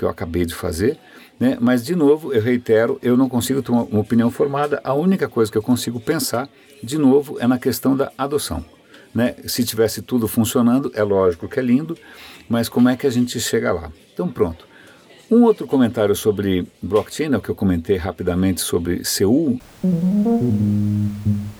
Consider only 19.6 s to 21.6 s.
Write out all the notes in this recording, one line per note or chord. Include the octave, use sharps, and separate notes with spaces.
F#3
E3
F#3
G#3
A#3
B2
G#2
G#2
G#2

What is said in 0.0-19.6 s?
eu acabei de fazer. Né? Mas, de novo, eu reitero, eu não consigo ter uma, uma opinião formada. A única coisa que eu consigo pensar, de novo, é na questão da adoção. Né? Se tivesse tudo funcionando, é lógico que é lindo, mas como é que a gente chega lá? Então, pronto. Um outro comentário sobre blockchain, é o que eu comentei rapidamente sobre Seul,